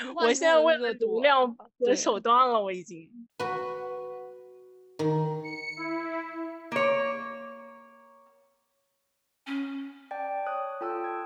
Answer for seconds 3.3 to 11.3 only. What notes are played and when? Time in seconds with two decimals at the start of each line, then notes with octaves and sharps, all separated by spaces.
3.39 F#4 B4
4.99 D#3
5.43 C#7
5.77 E4
6.72 A#3 C#5
9.46 C#4
10.11 D5 G5 A5
10.46 C#5 D#6 F#6
10.81 F4 A4 G5 A5 D#6 E6
11.04 G#6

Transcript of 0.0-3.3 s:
我现在为了流量不择手段了，我已经。